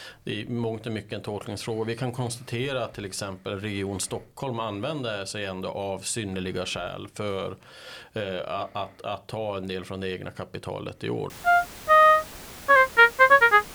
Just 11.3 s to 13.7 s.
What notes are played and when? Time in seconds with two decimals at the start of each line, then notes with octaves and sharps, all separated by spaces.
11.46 F5
11.89 D#5
12.69 C#5
12.76 C5
12.98 A#4
13.20 C5
13.31 C#5
13.42 A#4
13.52 G#4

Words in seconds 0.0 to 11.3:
det är mångt och mycket en tolkningsfråga. Vi kan konstatera att till exempel Region Stockholm använder sig ändå av synnerliga skäl för eh, att, att ta en del från det egna kapitalet i år.